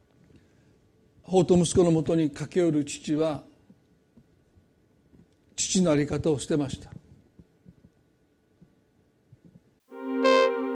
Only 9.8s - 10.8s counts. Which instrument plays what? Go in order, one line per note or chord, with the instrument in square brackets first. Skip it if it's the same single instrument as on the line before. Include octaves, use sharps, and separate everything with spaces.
[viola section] C4 G4 A#4
[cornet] C5